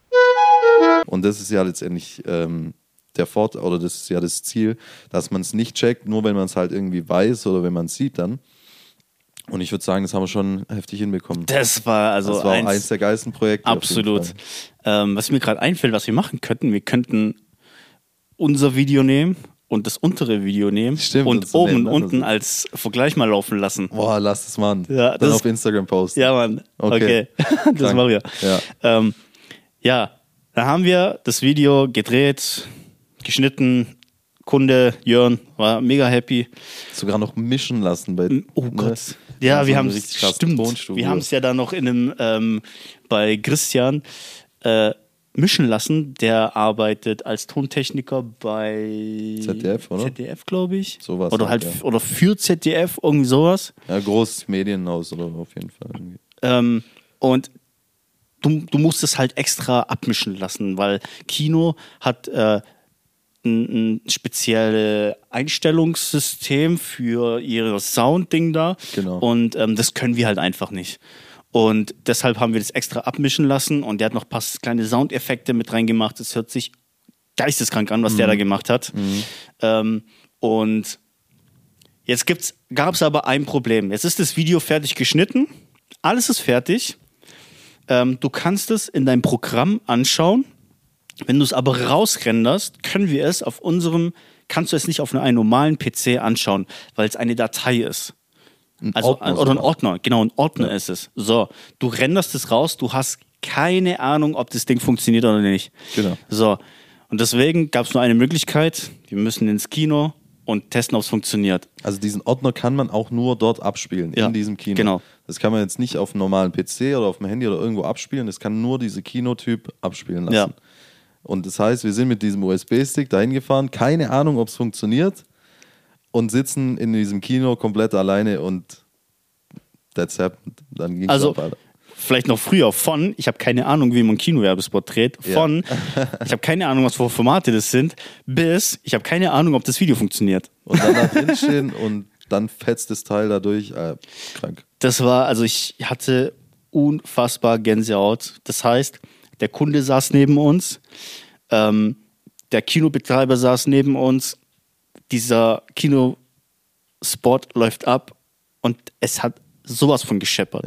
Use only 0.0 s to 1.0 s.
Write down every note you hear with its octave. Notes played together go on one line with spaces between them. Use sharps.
B4
G#5
A#4
E4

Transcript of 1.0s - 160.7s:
Und das ist ja letztendlich ähm, der Vorteil, oder das ist ja das Ziel, dass man es nicht checkt, nur wenn man es halt irgendwie weiß oder wenn man es sieht dann. Und ich würde sagen, das haben wir schon heftig hinbekommen. Das war also das war eins, eins, der geilsten Projekte. absolut. Ähm, was mir gerade einfällt, was wir machen könnten, wir könnten unser Video nehmen und das untere Video nehmen Stimmt, und oben und unten als Vergleich mal laufen lassen. Boah, lass das machen. Ja, Dann das- auf Instagram posten. Ja, Mann. Okay. Okay. das machen wir. Ja. Ähm, ja, da haben wir das Video gedreht, geschnitten. Kunde Jörn war mega happy. Sogar noch mischen lassen bei. Oh ne? Gott. Ja, wir haben es stimmt. Wir haben es ja dann noch in einem ähm, bei Christian äh, mischen lassen. Der arbeitet als Tontechniker bei ZDF, oder? ZDF, glaube ich. Sowas Oder halt, ja. oder für ZDF irgendwie sowas. Ja, großes Medienhaus oder auf jeden Fall. Ähm, und du, du musst es halt extra abmischen lassen, weil Kino hat äh, ein, ein spezielles Einstellungssystem für ihr Sound-Ding da. Genau. Und ähm, das können wir halt einfach nicht. Und deshalb haben wir das extra abmischen lassen und der hat noch ein paar kleine Soundeffekte mit reingemacht. Das hört sich geisteskrank an, was der da gemacht hat. Ähm, und Jetzt gab es aber ein Problem. Jetzt ist das Video fertig geschnitten. Alles ist fertig. Ähm, du kannst es in deinem Programm anschauen. Wenn du es aber rausrenderst, können wir es auf unserem, kannst du es nicht auf einem normalen PC anschauen, weil es eine Datei ist. Also, Ordner oder ein. Ordner, genau, ein Ordner ist es. So, du renderst es raus, du hast keine Ahnung, ob das Ding funktioniert oder nicht. Genau. So, und deswegen gab es nur eine Möglichkeit, wir müssen ins Kino und testen, ob es funktioniert. Also diesen Ordner kann man auch nur dort abspielen, Ja, in diesem Kino. genau. Das kann man jetzt nicht auf einem normalen PC oder auf dem Handy oder irgendwo abspielen. Das kann nur diese Kinotyp abspielen lassen. Ja. Und das heißt, wir sind mit diesem USB-Stick dahin gefahren, keine Ahnung, ob es funktioniert und sitzen in diesem Kino komplett alleine und that's happened. Dann ging es Also, weiter. vielleicht noch früher von, ich habe keine Ahnung, wie man Kinowerbespot dreht, Ja. von, ich habe keine Ahnung, was für Formate das sind, bis, ich habe keine Ahnung, ob das Video funktioniert. Und dann da drin stehen und dann fetzt das Teil dadurch. Äh, krank. Das war, also ich hatte unfassbar Gänsehaut. Das heißt, der Kunde saß neben uns, ähm, der Kinobetreiber saß neben uns, dieser Kinospot läuft ab und es hat sowas von gescheppert.